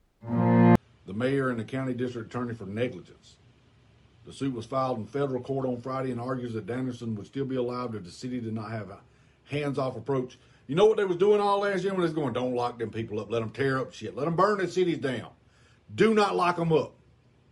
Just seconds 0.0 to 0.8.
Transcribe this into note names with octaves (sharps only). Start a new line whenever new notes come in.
A#2 F3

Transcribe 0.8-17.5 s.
the mayor, and the county district attorney for negligence. The suit was filed in federal court on Friday and argues that Danielson would still be alive if the city did not have a hands-off approach. You know what they was doing all last year when they was going, don't lock them people up, let them tear up shit, let them burn their cities down. Do not lock them up.